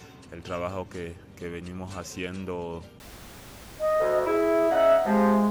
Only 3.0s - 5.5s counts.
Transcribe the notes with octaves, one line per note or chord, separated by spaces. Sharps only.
D#5
D2
E4 G#4
C#3 D#4 E5 F#5
C3 F3 G#3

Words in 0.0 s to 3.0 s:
el trabajo que, venimos haciendo